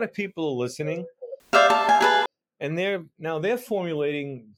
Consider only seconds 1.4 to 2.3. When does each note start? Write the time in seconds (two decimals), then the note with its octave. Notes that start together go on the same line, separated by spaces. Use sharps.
1.53 C5 D5 E5 F5
1.70 A5
1.89 G#5
2.01 G#4 B4 A5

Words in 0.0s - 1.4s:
of people are listening